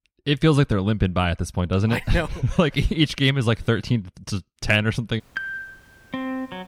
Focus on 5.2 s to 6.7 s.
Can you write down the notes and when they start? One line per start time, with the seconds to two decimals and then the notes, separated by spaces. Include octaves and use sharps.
5.37 G6
6.14 C4
6.52 F#3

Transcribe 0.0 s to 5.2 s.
It feels like they're limping by at this point, doesn't it? Like each game is like 13 to 10 or something.